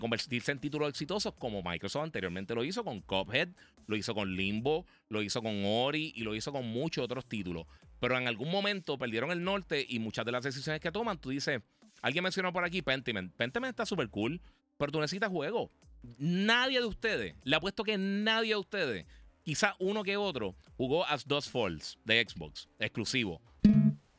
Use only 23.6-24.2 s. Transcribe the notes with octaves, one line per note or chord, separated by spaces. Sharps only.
D3 G#3 A3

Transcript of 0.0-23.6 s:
convertirse en títulos exitosos como Microsoft anteriormente lo hizo con Cuphead, lo hizo con Limbo, lo hizo con Ori y lo hizo con muchos otros títulos. Pero en algún momento perdieron el norte y muchas de las decisiones que toman, tú dices, alguien mencionó por aquí Pentiment. Pentiment está súper cool, pero tú necesitas juego. Nadie de ustedes, le apuesto que nadie de ustedes, quizá uno que otro, jugó As Dust Falls de Xbox, exclusivo.